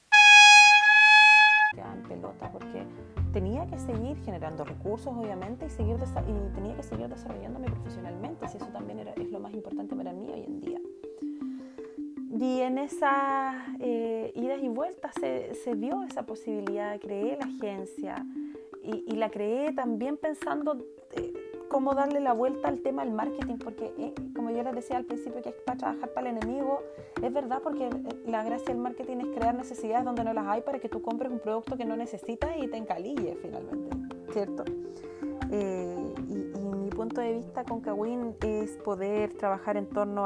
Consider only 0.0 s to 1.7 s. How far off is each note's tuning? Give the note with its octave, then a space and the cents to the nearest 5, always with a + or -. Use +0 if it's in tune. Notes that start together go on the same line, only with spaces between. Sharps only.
G#5 +0
G#5 +35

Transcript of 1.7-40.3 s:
quedaba en pelota, porque tenía que seguir generando recursos, obviamente, y, seguir y tenía que seguir desarrollándome profesionalmente, si eso también era, es lo más importante para mí hoy en día. Y en esas eh, idas y vueltas se, se, vio esa posibilidad, creé la agencia y, y la creé también pensando eh, cómo darle la vuelta al tema del marketing, porque eh, como yo les decía al principio que es para trabajar para el enemigo, es verdad porque la gracia del marketing es crear necesidades donde no las hay para que tú compres un producto que no necesitas y te encalille finalmente, ¿cierto? y, y mi punto de vista con Kawin es poder trabajar en torno